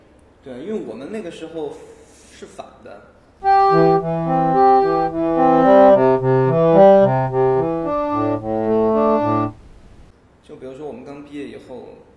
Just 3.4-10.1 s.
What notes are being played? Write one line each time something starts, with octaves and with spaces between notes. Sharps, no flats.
G4
E3
E3
C4
G4
E3
E3
C4
G3
C3
C3
E3
G3
C3
C3
E3
D4
A2
A2
A3
D4
A2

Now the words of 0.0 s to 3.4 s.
对，因为我们那个时候是反的，